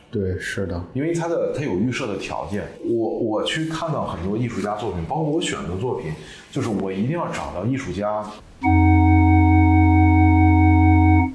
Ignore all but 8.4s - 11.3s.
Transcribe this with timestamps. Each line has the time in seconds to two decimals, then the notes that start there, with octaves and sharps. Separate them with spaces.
8.64 F2 D#4 F#5